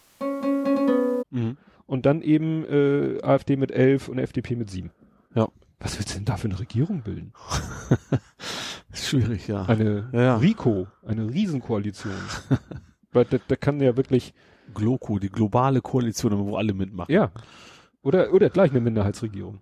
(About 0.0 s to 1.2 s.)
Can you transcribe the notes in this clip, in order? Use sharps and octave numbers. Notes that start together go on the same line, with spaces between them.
C#4
C#4
C#4
C#4
B3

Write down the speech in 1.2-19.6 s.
Mhm. Und dann eben äh, AfD mit 11 und FDP mit 7. Ja. Was willst du denn da für eine Regierung bilden? Schwierig, ja. Eine Ja, ja. RICO, eine Riesenkoalition. Weil da, da kann ja wirklich, GloKo, die globale Koalition, wo alle mitmachen. ja. Oder, oder gleich eine Minderheitsregierung.